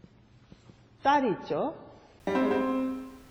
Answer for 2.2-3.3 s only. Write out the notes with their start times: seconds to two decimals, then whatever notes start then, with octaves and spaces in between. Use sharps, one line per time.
2.27 G3
2.35 C4
2.43 G#3
2.51 C4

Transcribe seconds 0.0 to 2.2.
딸이 있죠.